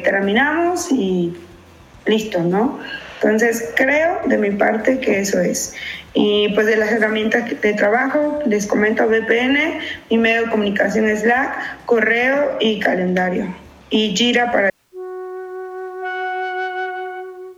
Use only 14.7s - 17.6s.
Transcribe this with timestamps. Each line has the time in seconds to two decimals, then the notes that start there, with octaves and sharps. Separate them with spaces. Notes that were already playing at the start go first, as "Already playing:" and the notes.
14.93 F#4
16.02 F#5